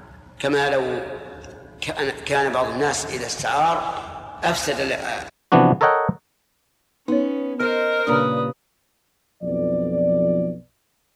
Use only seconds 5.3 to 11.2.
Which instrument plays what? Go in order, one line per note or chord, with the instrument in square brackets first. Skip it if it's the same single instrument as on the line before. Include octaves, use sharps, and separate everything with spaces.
[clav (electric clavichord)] C3 E3 F3 B3 D4 F#4
A4 A#4 C#5 D#5 F#5 G5
[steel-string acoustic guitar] B3 [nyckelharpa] C#4 [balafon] D#4 C#5
[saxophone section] A#4 [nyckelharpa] C5 [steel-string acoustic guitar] D#5
[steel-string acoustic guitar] G2 A#2 C#3 [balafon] D4 D5 A#5 [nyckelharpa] B4 D#6
[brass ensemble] B1 F2 F3 B4 D5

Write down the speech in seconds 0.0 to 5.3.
كما لو كان بعض الناس إذا استعار أفسد